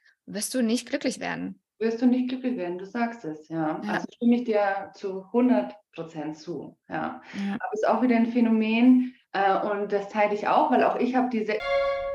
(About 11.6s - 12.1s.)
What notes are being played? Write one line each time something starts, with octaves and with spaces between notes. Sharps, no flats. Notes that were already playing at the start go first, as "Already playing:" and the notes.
Already playing: C#5 F5